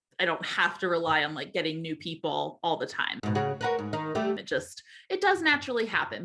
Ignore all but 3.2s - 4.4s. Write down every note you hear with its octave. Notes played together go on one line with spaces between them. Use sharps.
G#2 B2
C#3 F#4 G#4
F#4 A#4 B4
G#2
D#3 D#4
G3 A3 G4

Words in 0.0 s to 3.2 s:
I don't have to rely on like getting new people all the time.